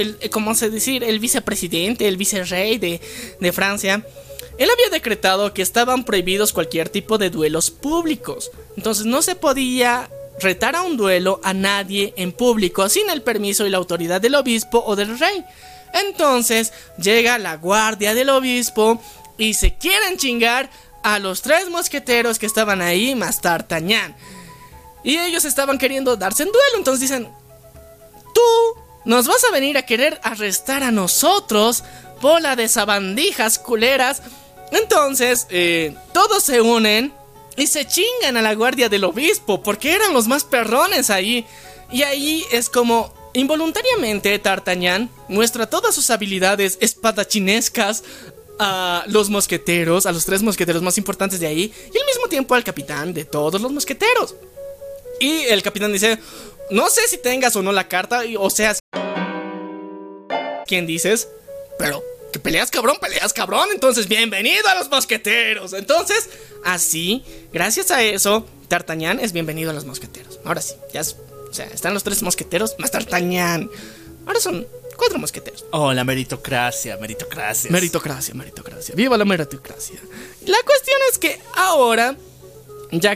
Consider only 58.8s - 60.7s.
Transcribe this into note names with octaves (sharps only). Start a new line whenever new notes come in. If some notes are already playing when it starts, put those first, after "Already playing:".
F#3 G3 C#4 G#4 D#5
F#3 G3 D#4 G4 B4
D5 F5 G#5 A5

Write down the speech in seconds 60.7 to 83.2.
quien dices, pero que peleas cabrón, peleas cabrón, entonces bienvenido a los mosqueteros. Entonces, así, gracias a eso, Tartañán es bienvenido a los mosqueteros. Ahora sí, ya o sea, están los tres mosqueteros más Tartañán. Ahora son cuatro mosqueteros. Oh, la meritocracia, meritocracia. Meritocracia, meritocracia. Viva la meritocracia. La cuestión es que ahora, ya